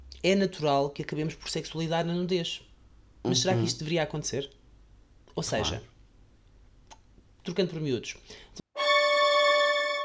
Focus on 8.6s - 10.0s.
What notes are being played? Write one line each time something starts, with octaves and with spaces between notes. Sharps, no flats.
D5 C#6 A6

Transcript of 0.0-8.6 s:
é natural que acabemos por sexualizar na nudez. Mas será Uhum. que isto deveria acontecer? Ou seja, trocando por miúdos, se nós Hum.